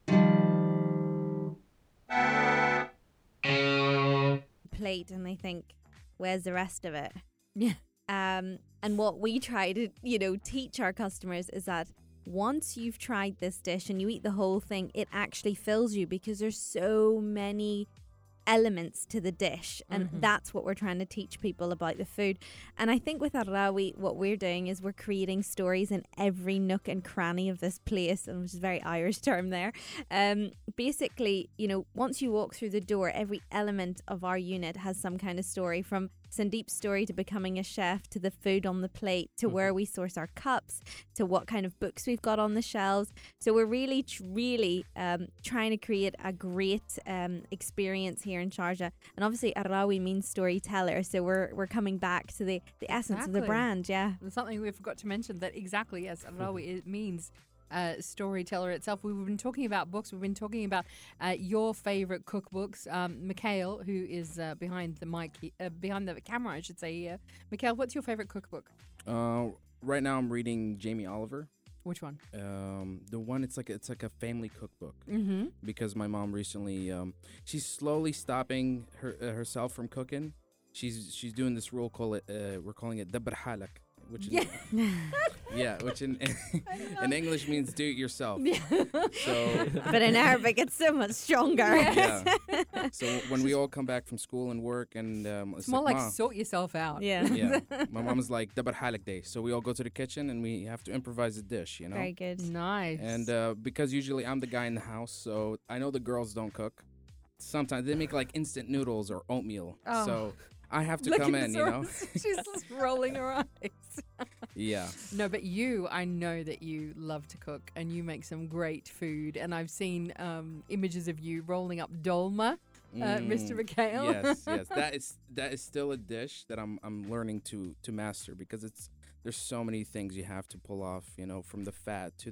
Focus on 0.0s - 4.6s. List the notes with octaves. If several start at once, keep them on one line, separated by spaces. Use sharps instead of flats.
D#3 F3 G3
D2 B3 E5 F#5 G5 A5
C#3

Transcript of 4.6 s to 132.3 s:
plate and they think, "Where's the rest of it?" Yeah. Um, and what we try to you know teach our customers is that once you've tried this dish and you eat the whole thing, it actually fills you because there's so many elements to the dish. And that's what we're trying to teach people about the food. And i think with arawi what we're doing is we're creating stories in every nook and cranny of this place and which is a very irish term there. Um basically you know once you walk through the door every element of our unit has some kind of story from Sandeep's story to becoming a chef to the food on the plate to where we source our cups to what kind of books we've got on the shelves. So we're really, really um, trying to create a great um, experience here in Sharjah. And obviously, Arawi means storyteller. So we're we're coming back to the, the essence of the brand. Yeah. And something we forgot to mention that exactly yes, Arawi it means uh, storyteller itself. We've been talking about books. We've been talking about uh, your favorite cookbooks. Um, Mikhail, who is uh, behind the mic, uh, behind the camera, I should say. Here. Mikhail, what's your favorite cookbook? Uh, right now I'm reading Jamie Oliver. Which one? Um, the one it's like it's like a family cookbook Mm-hmm. because my mom recently um, she's slowly stopping her uh, herself from cooking. She's she's doing this rule call it uh, we're calling it the halak, which is yeah, which in in English means do it yourself. Yeah. So But in Arabic, it's so much stronger. yeah, so when we all come back from school and work and um, it's, It's more like "Ma," sort yourself out. Yeah. yeah, my mom's like dabr halak day, so we all go to the kitchen and we have to improvise a dish, you know. Very good. Nice. And uh, because usually I'm the guy in the house, so I know the girls don't cook. Sometimes they make like instant noodles or oatmeal. Oh. So I have to Look come in, you know? She's just rolling her eyes. yeah. No, but you, I know that you love to cook and you make some great food. And I've seen um, images of you rolling up dolma, uh, Mr. Mm, Mikhail. yes, yes. That is that is still a dish that I'm I'm learning to to master because it's there's so many things you have to pull off, you know, from the fat to